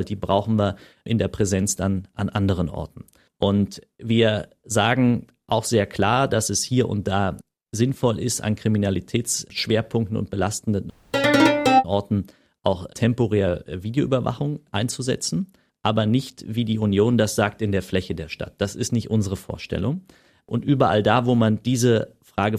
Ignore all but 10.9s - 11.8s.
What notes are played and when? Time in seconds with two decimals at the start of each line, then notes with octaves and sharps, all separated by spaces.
11.14 C#4
11.24 D4
11.34 C#4
11.40 D#4
11.45 D4
11.66 C4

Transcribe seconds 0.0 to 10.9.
die brauchen wir in der Präsenz dann an anderen Orten. Und wir sagen auch sehr klar, dass es hier und da sinnvoll ist, an Kriminalitätsschwerpunkten und belastenden